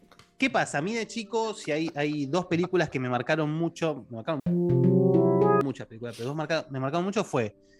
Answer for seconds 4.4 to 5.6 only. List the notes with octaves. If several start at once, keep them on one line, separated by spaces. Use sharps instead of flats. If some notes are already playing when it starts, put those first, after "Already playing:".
F3
C3
F#3
E4
G#4